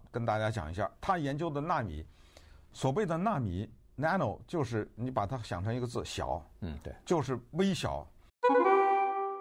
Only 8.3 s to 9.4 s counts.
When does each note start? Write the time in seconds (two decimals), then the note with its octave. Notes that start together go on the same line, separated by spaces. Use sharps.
8.44 B4
8.49 C#4
8.54 B4
8.59 F4
8.65 G4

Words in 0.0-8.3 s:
跟大家讲一下，他研究的纳米，所谓的纳米。Nano 就是你把它想成一个字，小，嗯，对，就是微小，